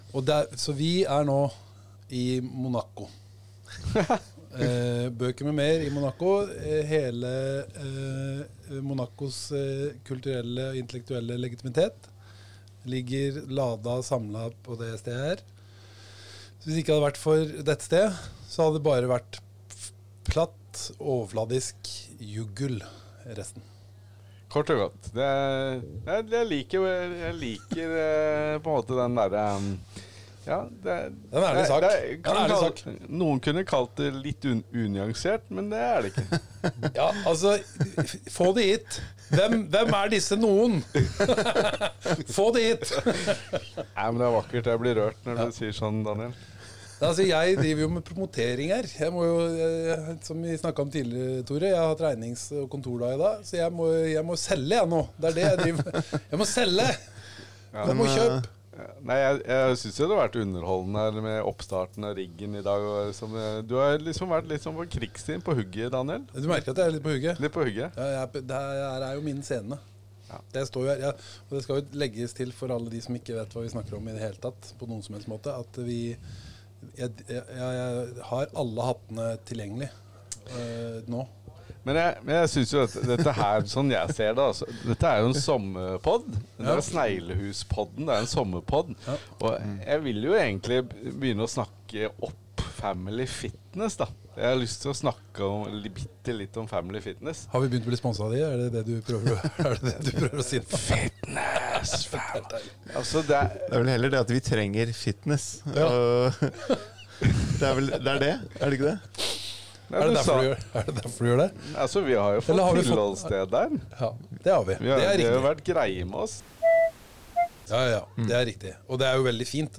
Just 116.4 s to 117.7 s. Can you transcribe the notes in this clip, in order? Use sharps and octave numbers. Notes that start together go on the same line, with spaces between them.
E5
F5